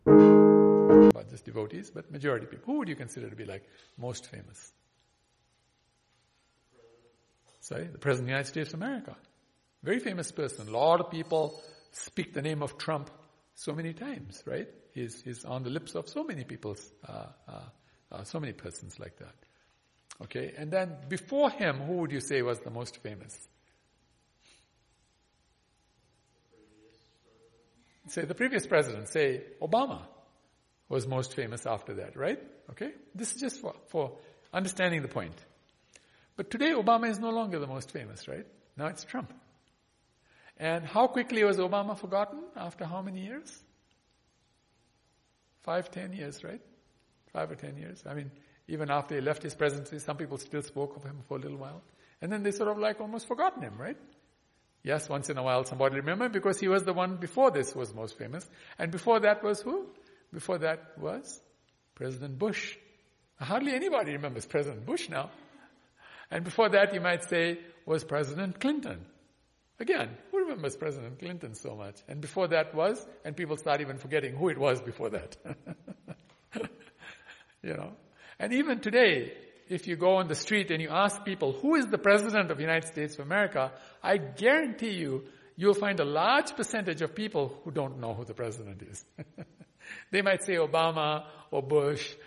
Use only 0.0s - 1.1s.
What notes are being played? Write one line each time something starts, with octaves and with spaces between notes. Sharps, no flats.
D#3 G#3 D#4 G#4
G#3 D#4 A#4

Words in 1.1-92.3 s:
about just devotees, but majority people. Who would you consider to be like most famous? Say, the President of the United States of America. Very famous person. A lot of people speak the name of Trump so many times, right? He's, he's on the lips of so many people, uh, uh, uh, so many persons like that. Okay, and then before him, who would you say was the most famous? Say the previous president, say Obama was most famous after that, right? Okay? This is just for, for understanding the point. But today Obama is no longer the most famous, right? Now it's Trump. And how quickly was Obama forgotten? After how many years? Five, ten years, right? Five or ten years. I mean, even after he left his presidency, some people still spoke of him for a little while. And then they sort of like almost forgotten him, right? Yes, once in a while somebody remember because he was the one before this was most famous. And before that was who? Before that was President Bush. Hardly anybody remembers President Bush now. And before that you might say was President Clinton. Again, who remembers President Clinton so much? And before that was, and people start even forgetting who it was before that. you know. And even today, if you go on the street and you ask people, who is the President of the United States of America, I guarantee you, you'll find a large percentage of people who don't know who the President is. they might say Obama or Bush